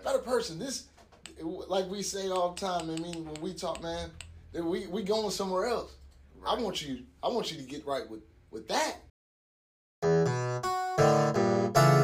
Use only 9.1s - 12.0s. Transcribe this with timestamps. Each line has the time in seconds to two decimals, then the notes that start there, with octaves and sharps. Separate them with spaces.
10.03 E2
10.26 B2
10.63 F#4
10.98 A2 D3 D#3
11.35 A#1 G2
11.75 A1 C#3 D4 F4 E5 F#5